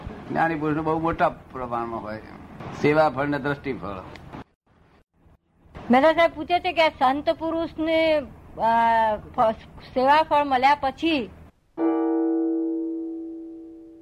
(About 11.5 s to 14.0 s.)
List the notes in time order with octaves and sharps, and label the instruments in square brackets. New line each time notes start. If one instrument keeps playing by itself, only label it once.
[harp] E4 G4 G#4 A#4 D5 F#5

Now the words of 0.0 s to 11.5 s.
જ્ઞાની પુરુષનું બહુ મોટા પ્રમાણમાં હોય. સેવા ફળ ને દ્રષ્ટિ ફળ મહેતા સાહેબ પૂછે છે કે સંત પુરુષ ને સેવા ફળ મળ્યા પછી